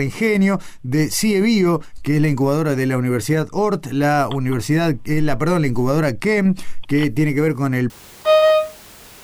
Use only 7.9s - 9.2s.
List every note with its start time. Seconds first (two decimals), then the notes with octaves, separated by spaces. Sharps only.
8.26 D#5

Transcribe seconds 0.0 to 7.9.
Ingenio, de CIEBio, que es la incubadora de la Universidad ORT, la universidad, la, perdón, la incubadora KEM, que tiene que ver con el